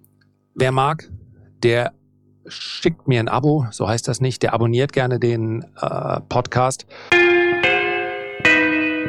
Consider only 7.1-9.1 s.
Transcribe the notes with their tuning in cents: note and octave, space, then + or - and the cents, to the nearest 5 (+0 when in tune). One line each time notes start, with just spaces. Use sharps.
F4 +0 G#5 -45
G#4 -35 C5 +0 F#5 -30
D#4 +0 B4 +0 E5 -15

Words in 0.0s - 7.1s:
Wer mag, der schickt mir ein Abo, so heißt das nicht. Der abonniert gerne den äh, Podcast.